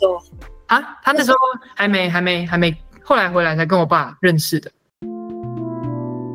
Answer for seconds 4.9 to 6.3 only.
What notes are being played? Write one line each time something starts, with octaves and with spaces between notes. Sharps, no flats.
A3 F4
F4
B2
E4
B2 D4